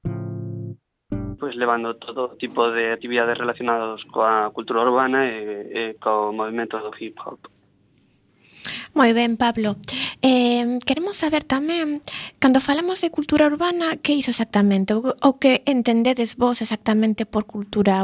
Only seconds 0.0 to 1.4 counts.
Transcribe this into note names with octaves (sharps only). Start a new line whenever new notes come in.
A2 C#3 F3
F1 A2 G3 D4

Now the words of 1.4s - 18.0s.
pois levando todo tipo de actividades relacionadas coa cultura urbana e, e co movimento do hip hop. Moi ben, Pablo. Eh, queremos saber tamén, cando falamos de cultura urbana, que iso exactamente? O, o que entendedes vos exactamente por cultura